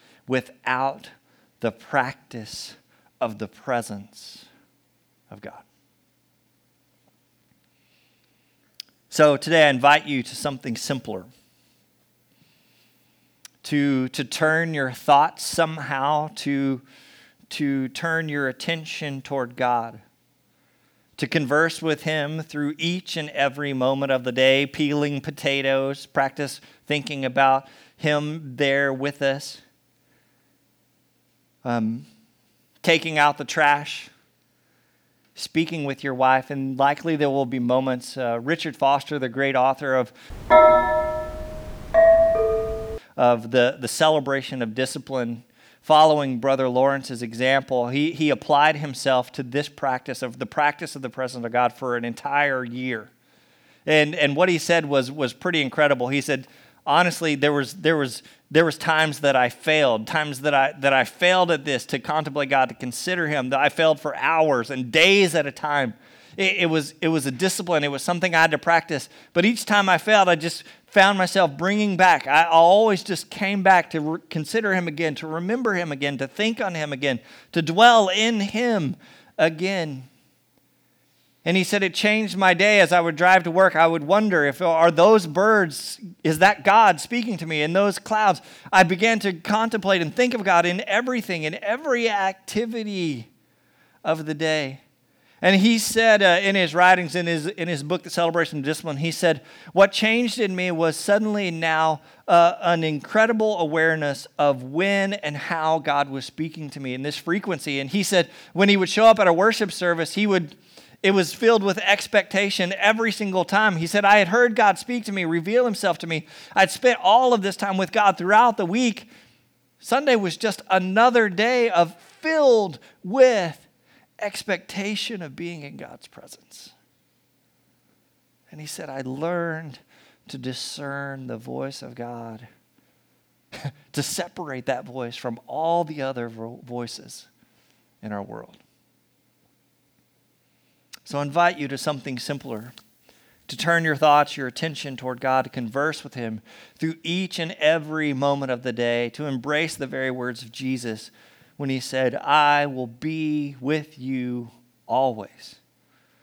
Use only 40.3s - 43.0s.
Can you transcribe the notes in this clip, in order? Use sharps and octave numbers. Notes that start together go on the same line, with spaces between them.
F4 D#5 F#5 E6
E5
A4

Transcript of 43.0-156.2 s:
of the, the celebration of discipline, following Brother Lawrence's example, he, he applied himself to this practice of the practice of the presence of God for an entire year. And, and what he said was, was pretty incredible. He said, honestly, there was, there, was, there was times that I failed, times that I, that I failed at this to contemplate God, to consider Him, that I failed for hours and days at a time. It, it, was, it was a discipline, it was something I had to practice. But each time I failed, I just found myself bringing back. I always just came back to re- consider Him again, to remember Him again, to think on Him again, to dwell in Him again. And he said, It changed my day as I would drive to work. I would wonder if are those birds, is that God speaking to me in those clouds? I began to contemplate and think of God in everything, in every activity of the day. And he said uh, in his writings, in his, in his book, The Celebration of Discipline, he said, What changed in me was suddenly now uh, an incredible awareness of when and how God was speaking to me in this frequency. And he said, when he would show up at a worship service, he would it was filled with expectation every single time. He said, I had heard God speak to me, reveal himself to me. I'd spent all of this time with God throughout the week. Sunday was just another day of filled with expectation of being in God's presence. And he said, I learned to discern the voice of God, to separate that voice from all the other voices in our world. So I invite you to something simpler to turn your thoughts, your attention toward God, to converse with Him through each and every moment of the day, to embrace the very words of Jesus when He said, I will be with you always.